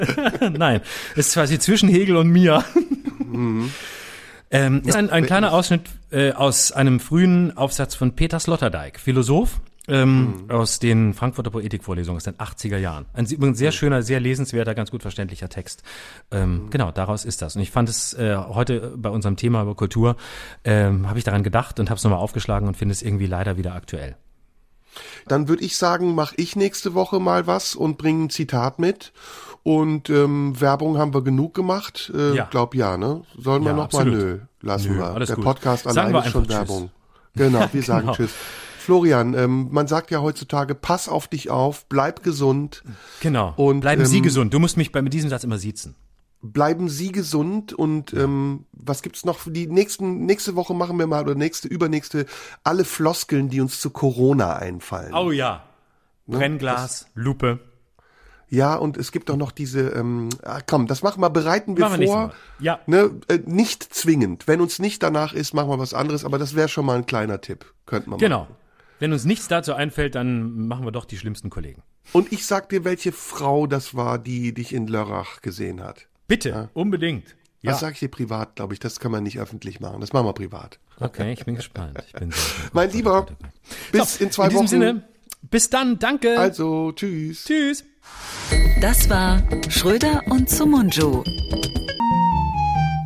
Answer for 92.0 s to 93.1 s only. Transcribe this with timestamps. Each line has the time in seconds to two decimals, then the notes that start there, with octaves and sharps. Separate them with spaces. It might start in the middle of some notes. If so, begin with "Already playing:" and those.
Already playing: A#3 A#5
92.11 F3
92.31 D2 A5
92.54 D2 G#5
92.75 D#3 G5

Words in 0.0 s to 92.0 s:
nein, ist quasi zwischen Hegel und mir. Ähm, ist ein, ein kleiner Ausschnitt äh, aus einem frühen Aufsatz von Peter Sloterdijk, Philosoph, ähm, aus den Frankfurter Poetikvorlesungen aus den 80er Jahren. Ein übrigens sehr schöner, sehr lesenswerter, ganz gut verständlicher Text. Ähm, Genau, daraus ist das. Und ich fand es äh, heute bei unserem Thema über Kultur, ähm, habe ich daran gedacht und habe es nochmal aufgeschlagen und finde es irgendwie leider wieder aktuell. Dann würde ich sagen, mache ich nächste Woche mal was und bringe ein Zitat mit. Und ähm, Werbung haben wir genug gemacht. Äh, Ja. Glaub ja, ne? Sollen wir noch absolut. mal nö, lassen Nö, wir. alles Der gut. Podcast Sagen allein ist schon Tschüss. Werbung. Genau, wir sagen Genau. Tschüss. Florian, ähm, man sagt ja heutzutage, pass auf dich auf, bleib gesund, Genau. Und, Bleiben Sie ähm, gesund. Du musst mich bei mit diesem Satz immer siezen. Bleiben Sie gesund und ähm, was gibt's noch für die nächsten nächste Woche machen wir mal oder nächste übernächste alle Floskeln, die uns zu Corona einfallen. Oh ja. Ne? Brennglas, Lupe. Ja, und es gibt auch noch diese, ähm, ah, komm, das machen wir, bereiten wir Machen wir vor. Ja. Ne, äh, nicht zwingend. Wenn uns nicht danach ist, machen wir was anderes, aber das wäre schon mal ein kleiner Tipp. Könnte man Genau. machen. Wenn uns nichts dazu einfällt, dann machen wir doch die schlimmsten Kollegen. Und ich sag dir, welche Frau das war, die dich in Lörrach gesehen hat. Bitte, unbedingt. Ja. Das sag ich dir privat, glaube ich. Das kann man nicht öffentlich machen. Das machen wir privat. Okay, ich bin gespannt. Ich bin. Mein Lieber, bis So, in zwei in diesem Wochen. Sinne, bis dann, danke. Also, tschüss. Tschüss. Das war Schröder und Sumunju.